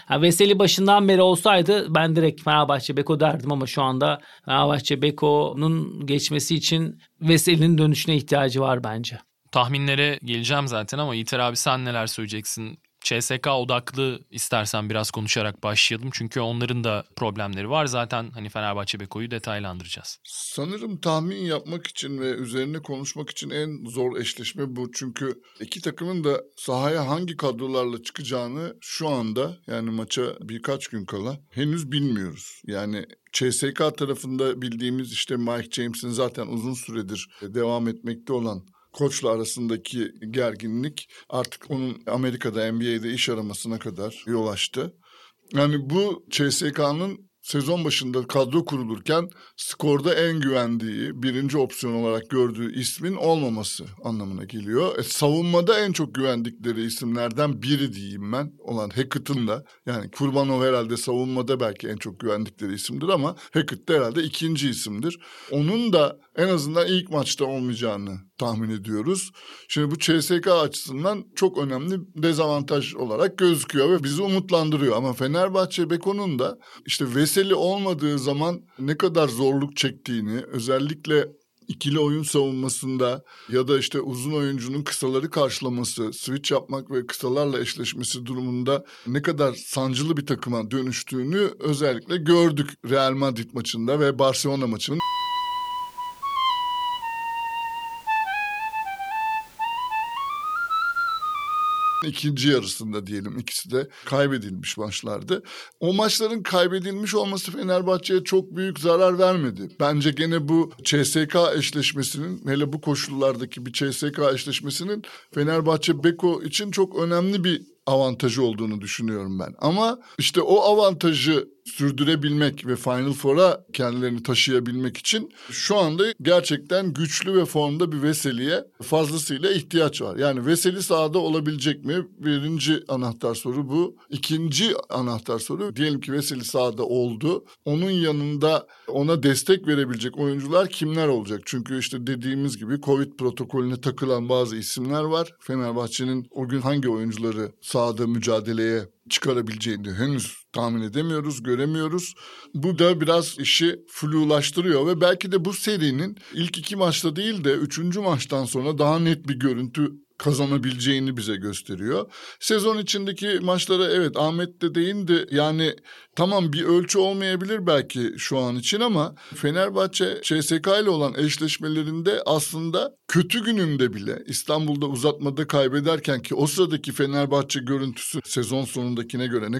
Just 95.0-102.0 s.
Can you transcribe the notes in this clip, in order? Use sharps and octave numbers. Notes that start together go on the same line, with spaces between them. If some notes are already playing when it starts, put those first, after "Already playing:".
Already playing: B5
B5
C#6
C6
B5
A#5
A5
G5
G#5
A5
A5
G5
G5
A5
A5
A#5
B5
A5
A#5
C#6
D6
D#6
F6
E6
F6
F6
E6
D#6
D6
D#6